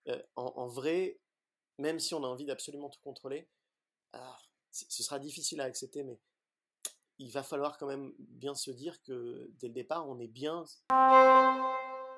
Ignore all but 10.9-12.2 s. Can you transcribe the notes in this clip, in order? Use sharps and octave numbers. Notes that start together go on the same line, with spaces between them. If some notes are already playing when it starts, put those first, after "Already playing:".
Already playing: C4
C5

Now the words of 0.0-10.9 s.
en, vrai, même si on a envie d'absolument tout contrôler, ah, ce sera difficile à accepter, mais il va falloir quand même bien se dire que dès le départ, on est bien